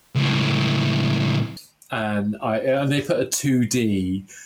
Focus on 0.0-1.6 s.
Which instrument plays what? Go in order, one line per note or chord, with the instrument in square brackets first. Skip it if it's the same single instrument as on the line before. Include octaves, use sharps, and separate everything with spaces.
[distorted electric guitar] C#2 A2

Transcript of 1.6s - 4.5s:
and I and they put a two D